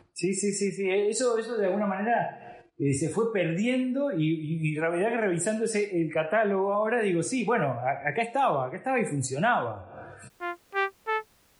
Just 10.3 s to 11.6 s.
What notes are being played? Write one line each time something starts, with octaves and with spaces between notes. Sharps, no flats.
F4
G4
A4